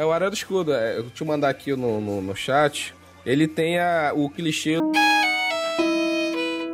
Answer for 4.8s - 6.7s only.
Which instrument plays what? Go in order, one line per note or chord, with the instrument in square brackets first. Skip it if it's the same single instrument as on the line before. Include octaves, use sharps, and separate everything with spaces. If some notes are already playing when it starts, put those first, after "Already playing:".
Already playing: [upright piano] D#4
[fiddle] G#5
F#5
E5
[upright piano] E4 [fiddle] D#5
[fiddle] B4